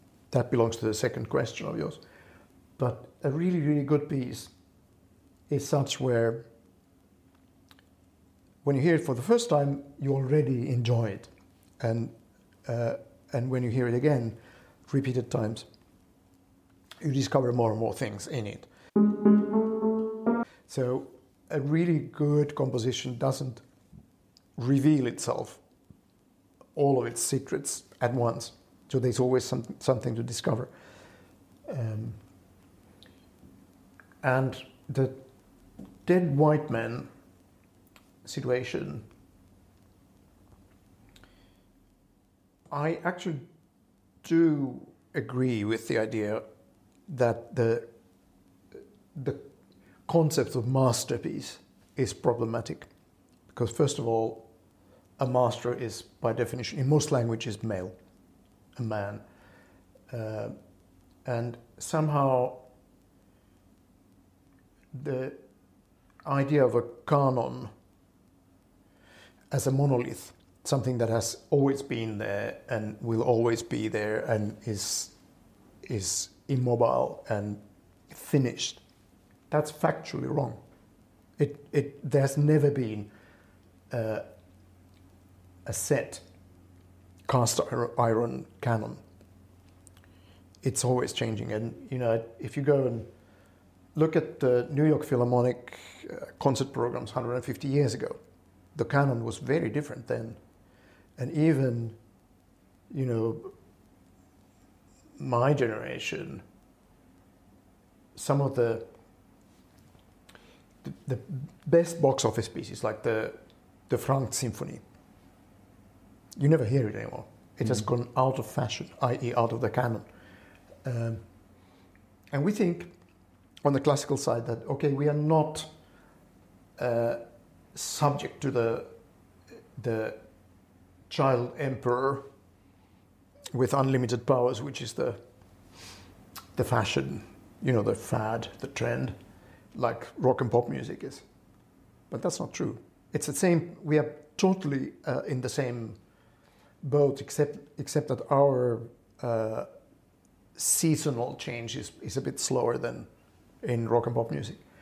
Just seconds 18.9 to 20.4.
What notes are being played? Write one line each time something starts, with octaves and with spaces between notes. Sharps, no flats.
G#3
G#3
A3
A3
A#3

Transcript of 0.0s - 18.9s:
that belongs to the second question of yours. But a really, really good piece is such where when you hear it for the first time, you already enjoy it and uh, and when you hear it again, repeated times, you discover more and more things in it.